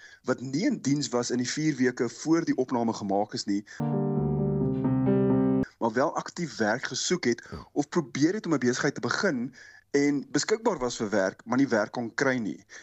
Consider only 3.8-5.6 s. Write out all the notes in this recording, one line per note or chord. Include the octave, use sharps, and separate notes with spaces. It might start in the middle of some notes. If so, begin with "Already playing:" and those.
Already playing: D3 A#3
G3
D2
G3
C3
C3
G3
C3